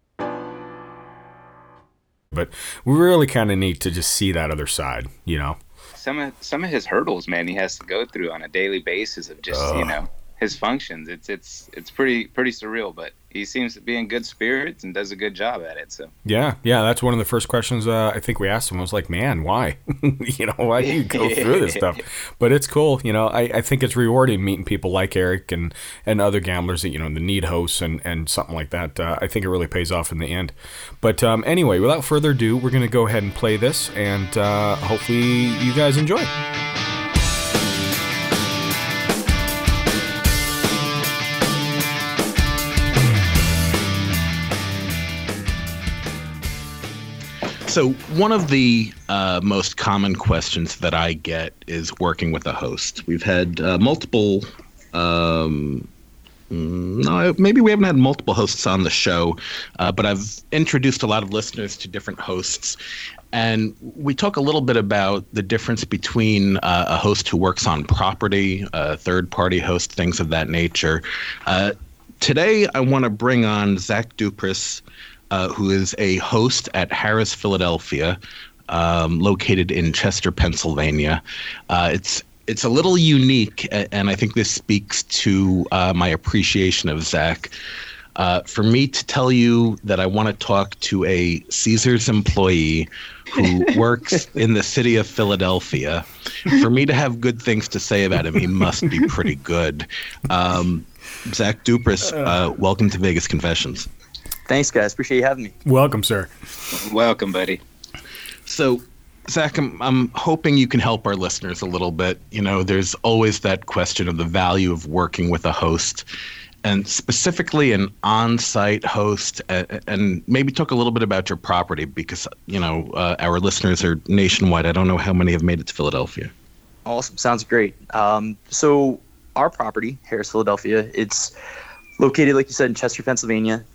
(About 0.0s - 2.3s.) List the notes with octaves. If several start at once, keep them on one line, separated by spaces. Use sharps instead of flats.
B1 F3 B3 D4 D5 G#5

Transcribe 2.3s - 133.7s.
but we really kind of need to just see that other side, you know? Some of some of his hurdles, man, he has to go through on a daily basis of just you know his functions. It's it's it's pretty pretty surreal, but he seems to be in good spirits and does a good job at it. So yeah, yeah, that's one of the first questions uh, I think we asked him was like, man, why? you know, why do you go through this stuff? But it's cool. You know, I, I think it's rewarding meeting people like Eric and and other gamblers that you know the need hosts and and something like that. Uh, I think it really pays off in the end. But um, anyway, without further ado, we're gonna go ahead and play this, and uh, hopefully you guys enjoy. So, one of the uh, most common questions that I get is working with a host. We've had uh, multiple. Um, mm, no, maybe we haven't had multiple hosts on the show, uh, but I've introduced a lot of listeners to different hosts. And we talk a little bit about the difference between uh, a host who works on property, a third party host, things of that nature. Uh, today, I want to bring on Zach Dupris uh, who is a host at Harrah's Philadelphia, um, located in Chester, Pennsylvania. Uh, it's it's a little unique, and I think this speaks to uh, my appreciation of Zach. Uh, for me to tell you that I want to talk to a Caesars employee who works in the city of Philadelphia, for me to have good things to say about him, he must be pretty good. Um, Zach Dupris, uh, welcome to Vegas Confessions. Thanks, guys. Appreciate you having me. Welcome, sir. Welcome, buddy. So, Zach, I'm, I'm hoping you can help our listeners a little bit. You know, there's always that question of the value of working with a host. and specifically an on-site host, uh, and maybe talk a little bit about your property because you know uh, our listeners are nationwide. I don't know how many have made it to Philadelphia. Awesome, sounds great. Um, so our property, Harrah's Philadelphia, it's located, like you said, in Chester, Pennsylvania.